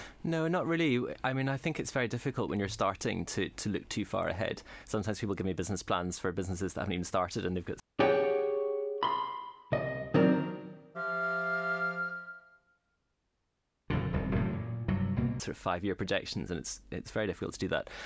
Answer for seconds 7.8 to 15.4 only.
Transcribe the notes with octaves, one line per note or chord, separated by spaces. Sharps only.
G4 G#4 C#5 F#5 G5
B5 C6
C2 D#5
D#3 F#3 C4 D4 A#4
F3 G4 E5 F5 F6
F#1 F2 A#2 D3
E1 C2 G#2 B2
F#2 A2 C#3 E3
A#2
G2 C3 F#3
C2 B2 A#3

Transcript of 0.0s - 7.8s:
No, not really. I mean, I think it's very difficult when you're starting to, to look too far ahead. Sometimes people give me business plans for businesses that haven't even started and they've got